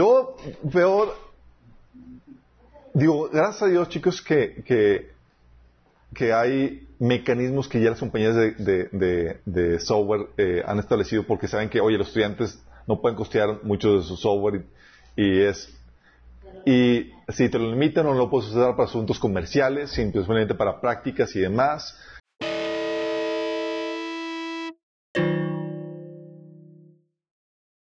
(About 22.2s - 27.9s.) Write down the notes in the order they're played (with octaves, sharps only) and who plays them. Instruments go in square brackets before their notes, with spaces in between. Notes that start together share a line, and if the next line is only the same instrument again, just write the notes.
[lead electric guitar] E4 D5 [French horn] A4 [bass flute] D#5
[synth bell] D#3 F#3 D#4 F4 C5 D5